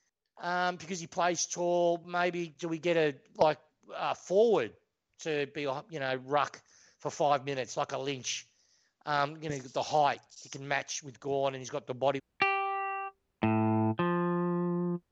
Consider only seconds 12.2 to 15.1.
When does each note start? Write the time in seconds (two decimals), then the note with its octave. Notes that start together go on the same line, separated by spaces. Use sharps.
12.42 G4
13.43 A2
13.99 F3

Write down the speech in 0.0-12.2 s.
um, because he plays tall. Maybe do we get a like a forward to be, you know, ruck for five minutes like a Lynch, Um, you know, the height he can match with Gawn, and he's got the body